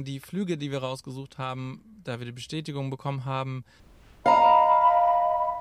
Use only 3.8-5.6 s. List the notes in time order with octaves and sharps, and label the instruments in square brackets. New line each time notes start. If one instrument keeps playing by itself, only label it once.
[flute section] D#5 B5 [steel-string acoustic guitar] F5 A#5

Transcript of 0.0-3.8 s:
die Flüge, die wir rausgesucht haben, da wir die Bestätigung bekommen haben,